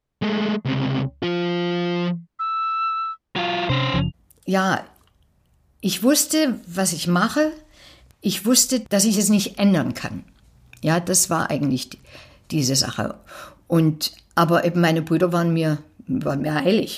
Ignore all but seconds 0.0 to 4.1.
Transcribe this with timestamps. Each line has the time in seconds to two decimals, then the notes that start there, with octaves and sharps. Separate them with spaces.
0.22 G#3 A3
0.65 C#2 C3
1.23 F3 F4
2.39 E6
3.36 F#3 F4
3.69 C3 C#4 D4 C5
3.94 F#1 C#3 F3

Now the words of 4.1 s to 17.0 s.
ja, ich wusste, was ich mache. Ich wusste, dass ich es nicht ändern kann. Ja, das war eigentlich die, diese Sache. Und, aber eben meine Brüder waren mir, waren mir heilig.